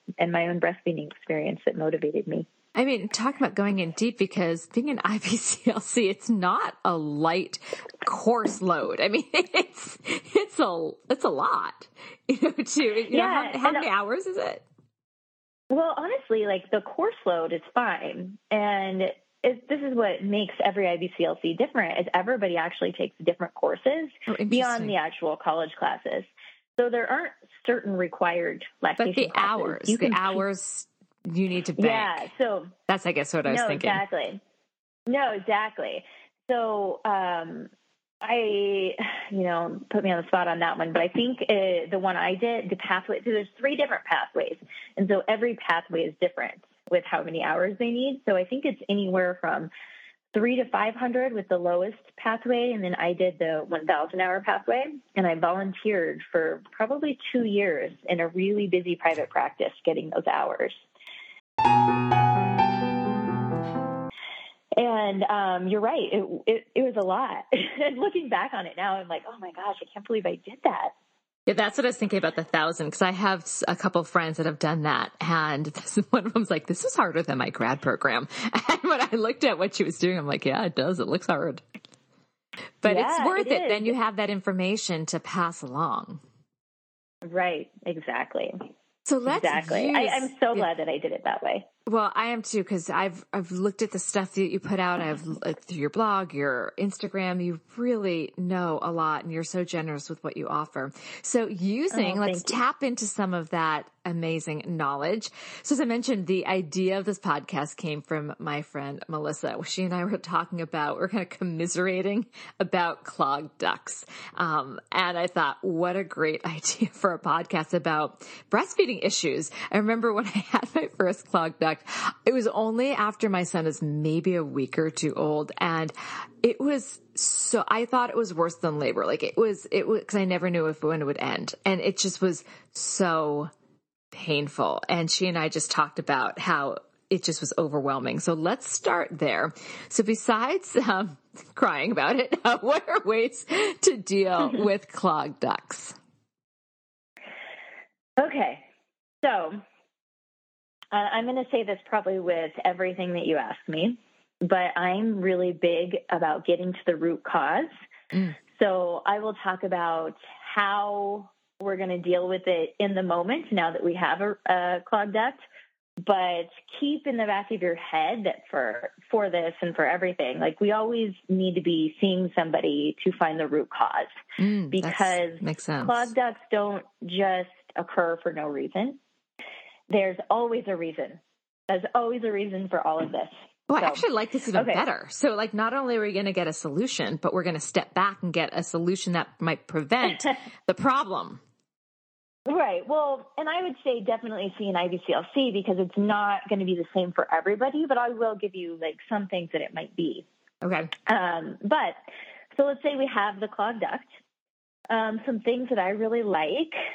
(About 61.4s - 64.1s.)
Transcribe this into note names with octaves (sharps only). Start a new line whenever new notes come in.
A5
B2 G#5 A#5
B2
B2 F#5 G#5
G3
B2 G5 A5
B3
G#3
B2
E3
C4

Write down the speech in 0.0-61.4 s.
and my own breastfeeding experience that motivated me. I mean, talking about going in deep because being an IBCLC, it's not a light course load. I mean, it's, it's a, it's a lot, you know, to, you Yeah, know, how, how many hours is it? Well, honestly, like the course load is fine. And it, this is what makes every IBCLC different is everybody actually takes different courses Oh, beyond the actual college classes. So there aren't certain required lactation But the classes. hours, You the hours you need to bank. Yeah. So That's, I guess, what I was no, thinking. exactly. No, exactly. So, um, I, you know, put me on the spot on that one, but I think uh, the one I did, the pathway, so there's three different pathways. And so every pathway is different with how many hours they need. So I think it's anywhere from three to 500 with the lowest pathway. And then I did the 1000 hour pathway and I volunteered for probably two years in a really busy private practice getting those hours.